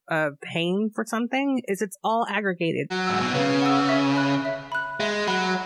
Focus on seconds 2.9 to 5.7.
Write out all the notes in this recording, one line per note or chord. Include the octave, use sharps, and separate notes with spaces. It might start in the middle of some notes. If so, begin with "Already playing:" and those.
Already playing: F#3
G#2 F#5 E6
B2
C#3 B4
F#5 E6
E5
B5 F#6
E5
B5 F#6
G#3 E5
F#3 B5 F#6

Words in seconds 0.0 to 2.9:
of paying for something is it's all aggregated.